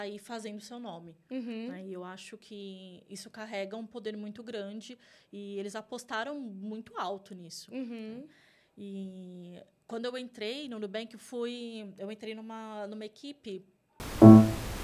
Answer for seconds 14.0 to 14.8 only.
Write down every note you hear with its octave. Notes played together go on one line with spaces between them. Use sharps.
A2